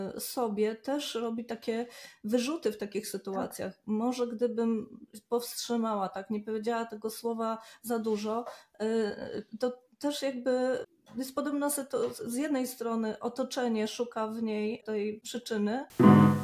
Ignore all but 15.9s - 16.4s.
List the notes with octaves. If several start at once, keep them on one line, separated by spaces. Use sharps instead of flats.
G#2 B2 D3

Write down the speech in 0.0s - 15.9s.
y, sobie też robi takie wyrzuty w takich sytuacjach. Tak. Może gdybym powstrzymała, tak, nie powiedziała tego słowa za dużo, y, to też jakby jest podobna sytuacja. Z jednej strony otoczenie szuka w niej tej przyczyny.